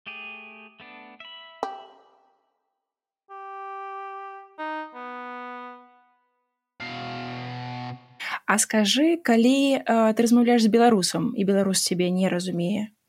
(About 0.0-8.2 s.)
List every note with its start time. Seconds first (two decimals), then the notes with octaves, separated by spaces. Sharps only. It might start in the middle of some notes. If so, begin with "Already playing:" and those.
0.06 A3 G4 G#4
0.80 A3 B3 D4
1.20 E5 B5
1.63 G4
3.30 G4
4.58 D#4
4.94 B3
6.80 B2 F5